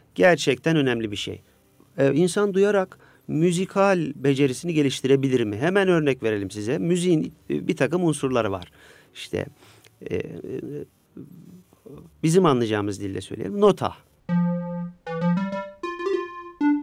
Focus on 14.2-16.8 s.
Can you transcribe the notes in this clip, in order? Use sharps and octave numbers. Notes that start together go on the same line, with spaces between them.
F3
E3
F3
G3
G3
F4
F4
G4
F4
D4